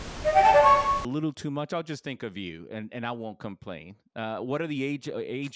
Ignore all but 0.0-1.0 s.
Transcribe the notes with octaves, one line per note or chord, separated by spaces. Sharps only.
D#5
G5
A5
D5
C#6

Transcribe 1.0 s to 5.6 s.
little too much, I'll just think of you, and, and I won't complain. Uh, what are the age uh, age